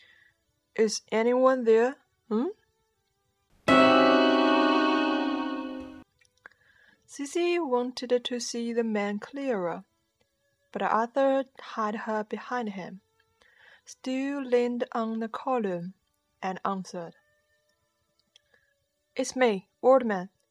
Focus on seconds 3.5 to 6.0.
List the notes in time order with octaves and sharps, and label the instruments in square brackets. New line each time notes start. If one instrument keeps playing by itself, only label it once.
[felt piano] C4 [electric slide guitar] C#4 G4 [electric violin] D#4 F#4 [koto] E5